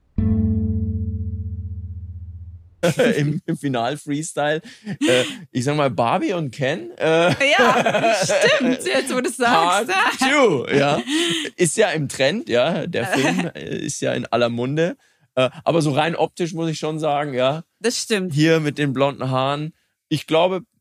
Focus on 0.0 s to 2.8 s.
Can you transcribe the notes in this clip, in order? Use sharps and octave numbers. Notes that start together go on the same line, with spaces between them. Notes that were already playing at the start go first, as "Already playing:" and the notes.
E2 G2 A3